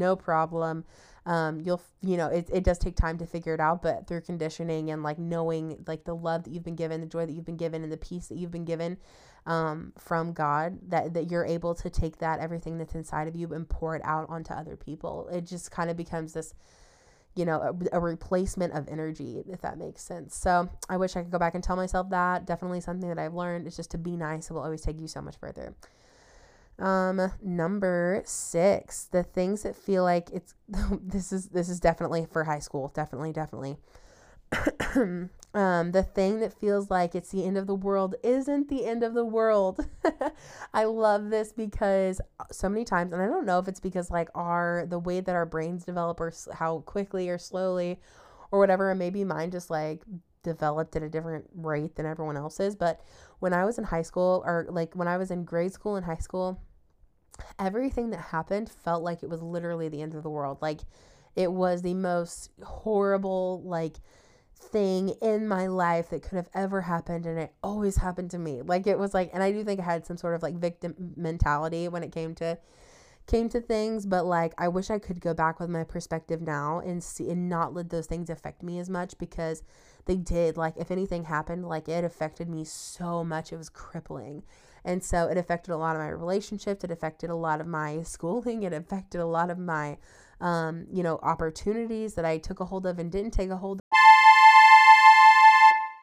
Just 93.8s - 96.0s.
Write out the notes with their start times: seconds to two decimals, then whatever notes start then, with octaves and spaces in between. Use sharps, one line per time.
93.93 A5 C6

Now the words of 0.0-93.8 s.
no problem. Um, you'll, you know, it, it does take time to figure it out, but through conditioning and like knowing like the love that you've been given, the joy that you've been given, and the peace that you've been given um, from God, that, that you're able to take that, everything that's inside of you, and pour it out onto other people. It just kind of becomes this you know, a, a, replacement of energy, if that makes sense. So I wish I could go back and tell myself that. Definitely something that I've learned is just to be nice. It will always take you so much further. Um, number six, the things that feel like it's this is this is definitely for high school. Definitely, definitely. um, the thing that feels like it's the end of the world isn't the end of the world. I love this because so many times, and I don't know if it's because like our the way that our brains develop or how quickly or slowly or whatever, and maybe mine just like developed at a different rate than everyone else's. But when I was in high school, or like when I was in grade school and high school, everything that happened felt like it was literally the end of the world. Like it was the most horrible, like, thing in my life that could have ever happened and it always happened to me like it was like and i do think i had some sort of like victim mentality when it came to came to things but like i wish i could go back with my perspective now and see and not let those things affect me as much because they did like if anything happened like it affected me so much it was crippling. And so it affected a lot of my relationships it affected a lot of my schooling it affected a lot of my um, you know opportunities that i took a hold of and didn't take a hold